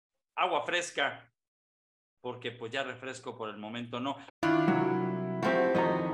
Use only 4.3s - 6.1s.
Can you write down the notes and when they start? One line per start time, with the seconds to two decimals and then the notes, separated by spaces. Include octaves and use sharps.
4.43 D#3 D4 E4 F4
4.68 C2 F#3
5.43 F3 A3 C4 F#4 G4
5.75 F2 D#3 F#4 D#5 A#5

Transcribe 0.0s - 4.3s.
agua fresca, porque pues ya refresco por el momento no.